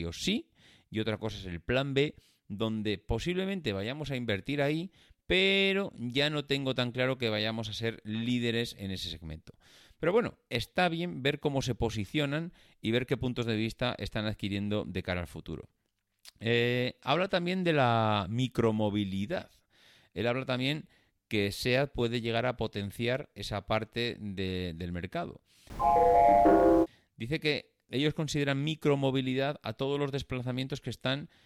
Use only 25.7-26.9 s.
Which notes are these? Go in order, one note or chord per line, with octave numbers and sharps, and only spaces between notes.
F5 G#5 C6
B4
D5 F5 G#5
C#4
E4 G4 C5 E5
F#4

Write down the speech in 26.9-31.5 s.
Dice que ellos consideran micromovilidad a todos los desplazamientos que están